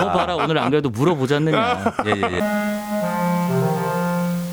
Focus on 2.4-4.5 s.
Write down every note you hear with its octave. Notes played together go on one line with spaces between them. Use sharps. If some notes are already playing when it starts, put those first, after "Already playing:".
Already playing: G#3
G#3
F3
C3
D#3
F3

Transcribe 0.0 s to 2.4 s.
거 봐라, 오늘 안 그래도 물어보지 않느냐. 예, 예, 예.